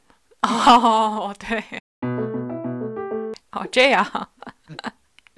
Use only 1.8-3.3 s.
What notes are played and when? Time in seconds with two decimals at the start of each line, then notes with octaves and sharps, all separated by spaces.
2.02 B2
2.18 A3
2.34 B2
2.50 E4
2.64 B2
2.81 A3
2.96 G4
3.11 A3